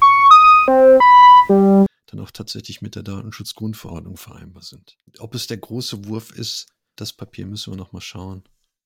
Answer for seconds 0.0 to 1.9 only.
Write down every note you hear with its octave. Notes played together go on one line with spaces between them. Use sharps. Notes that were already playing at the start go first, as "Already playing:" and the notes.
C#6
D#6
C4
B5
B5
G3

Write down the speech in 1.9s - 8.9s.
dann auch tatsächlich mit der Datenschutzgrundverordnung vereinbar sind. Ob es der große Wurf ist, das Papier müssen wir noch mal schauen.